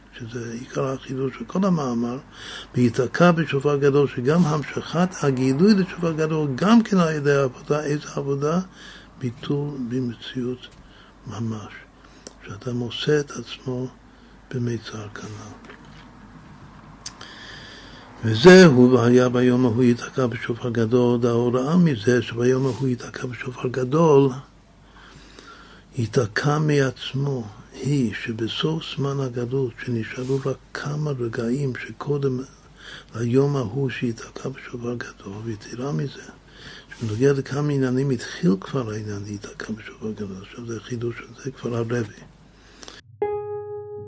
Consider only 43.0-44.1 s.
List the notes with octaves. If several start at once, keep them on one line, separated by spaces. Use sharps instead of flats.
G#4